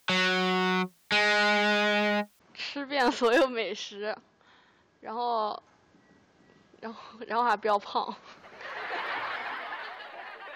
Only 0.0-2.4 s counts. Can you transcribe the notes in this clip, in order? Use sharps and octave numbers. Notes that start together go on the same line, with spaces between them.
F#3
G#3